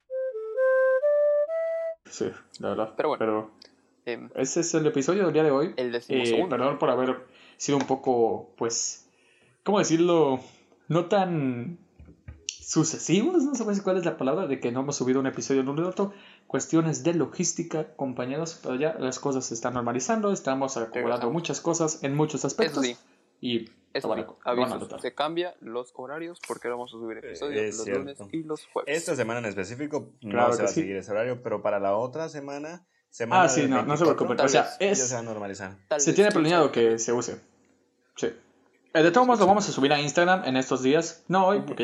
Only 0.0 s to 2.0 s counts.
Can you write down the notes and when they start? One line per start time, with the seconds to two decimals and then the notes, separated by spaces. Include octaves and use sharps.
0.10 C5
0.33 A4
0.56 C5
1.01 D5
1.47 E5